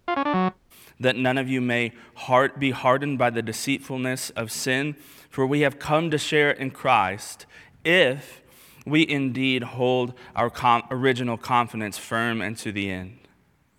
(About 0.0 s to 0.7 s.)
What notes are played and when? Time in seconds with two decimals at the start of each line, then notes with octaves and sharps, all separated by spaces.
0.08 F4
0.17 C#4
0.25 D4
0.34 F#3